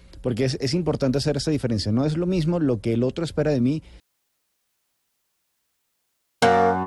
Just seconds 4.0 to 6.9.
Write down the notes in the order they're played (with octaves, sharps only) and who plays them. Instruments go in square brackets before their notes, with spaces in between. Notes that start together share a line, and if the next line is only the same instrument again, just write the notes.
[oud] F#2 [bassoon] A#3